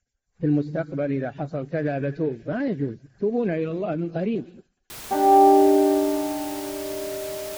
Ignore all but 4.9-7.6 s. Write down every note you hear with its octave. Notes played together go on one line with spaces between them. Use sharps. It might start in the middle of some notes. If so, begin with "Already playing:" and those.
D4 D#4 G4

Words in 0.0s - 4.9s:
في المستقبل إذا حصل كذا بتوب. ما يجوز. توبون إلى الله من قريب.